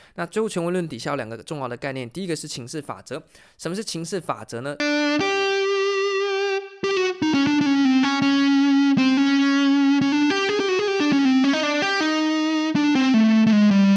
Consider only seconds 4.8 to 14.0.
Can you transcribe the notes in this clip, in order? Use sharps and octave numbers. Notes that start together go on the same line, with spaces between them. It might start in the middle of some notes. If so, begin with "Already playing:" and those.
Already playing: D4
G4
G4
F#4
D#4
C#4
D4
D4
C#4
C4
C#4
C#4
C4
C#4
C#4
D4
G4
G#4
G4
F#4
G#4
G4
D4
C#4
C4
C#4
D#4
D4
G4
D#4
D4
C4
A3
A3
G#3
G3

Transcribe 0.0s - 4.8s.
那最后权威论底下有两个重要的概念，第一个是情势法则。什么是情势法则呢？